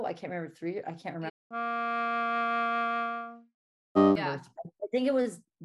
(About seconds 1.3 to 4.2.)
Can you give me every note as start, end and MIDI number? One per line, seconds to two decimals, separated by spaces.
1.53 3.44 58
3.96 4.13 43
3.96 4.09 75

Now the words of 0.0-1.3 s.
I can't remember three. I can't remember.